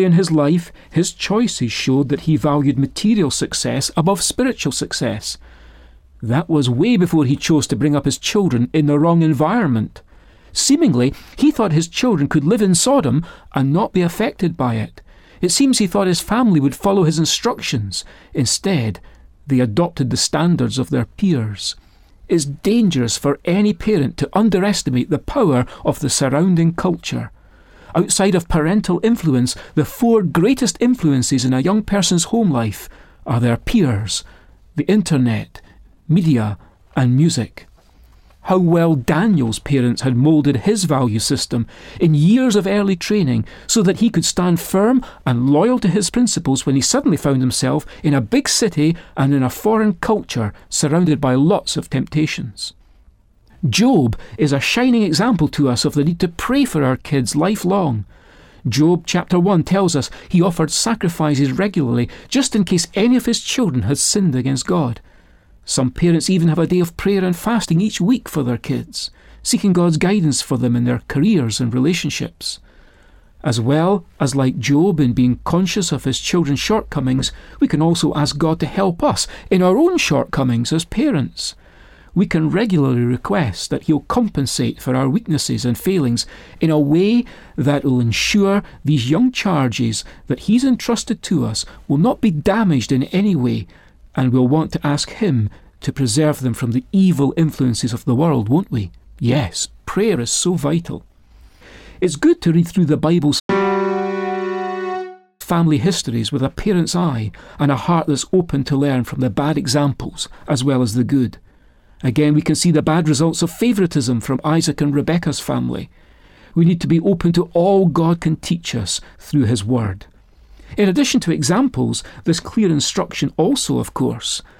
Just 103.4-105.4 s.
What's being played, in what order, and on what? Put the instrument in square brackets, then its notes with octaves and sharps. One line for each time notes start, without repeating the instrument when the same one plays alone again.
[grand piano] G3 [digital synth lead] F#4